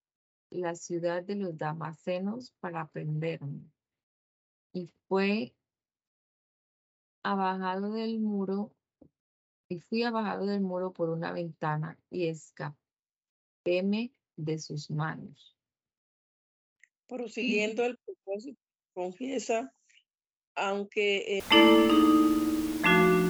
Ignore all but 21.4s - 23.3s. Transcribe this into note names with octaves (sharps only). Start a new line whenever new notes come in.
A3 A#3 D4 E4 A4 D5
D#4 G#4
F3 A3 D4 F#4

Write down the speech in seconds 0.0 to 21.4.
la ciudad de los damasenos para aprenderme. Y fue abajado del muro, y fui abajado del muro por una ventana y escapéme de sus manos. Prosiguiendo el propósito, confiesa, aunque